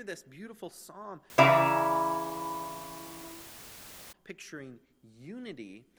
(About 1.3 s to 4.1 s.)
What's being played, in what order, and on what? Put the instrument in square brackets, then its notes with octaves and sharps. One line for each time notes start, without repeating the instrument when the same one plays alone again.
[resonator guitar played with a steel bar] C#3 E3 E4 D5 E5 A#5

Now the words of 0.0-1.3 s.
this beautiful psalm